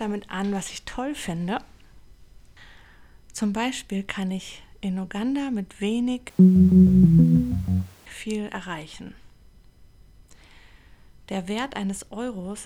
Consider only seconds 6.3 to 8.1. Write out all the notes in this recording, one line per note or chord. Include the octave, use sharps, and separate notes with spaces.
F#3
E2
F#3
C2
E3
B3
C2
F#2
F#2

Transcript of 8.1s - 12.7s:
viel erreichen. Der Wert eines Euros